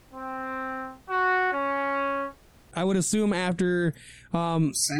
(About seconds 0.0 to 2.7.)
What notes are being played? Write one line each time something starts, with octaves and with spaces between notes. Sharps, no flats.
C4
F#4
C#4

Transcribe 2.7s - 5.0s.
I would assume after um,